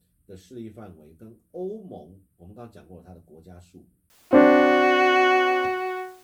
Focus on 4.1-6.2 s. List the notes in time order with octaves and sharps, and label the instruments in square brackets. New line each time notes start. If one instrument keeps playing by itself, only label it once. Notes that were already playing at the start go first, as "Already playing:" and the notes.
[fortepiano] C4 D4 [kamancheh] F#4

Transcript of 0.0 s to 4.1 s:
的势力范围跟欧盟，我们刚刚讲过了，它的国家数